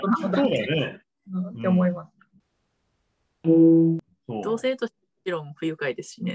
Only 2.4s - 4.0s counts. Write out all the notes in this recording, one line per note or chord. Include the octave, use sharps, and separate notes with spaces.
E3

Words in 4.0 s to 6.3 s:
そう。同性としちろん不愉快ですしね。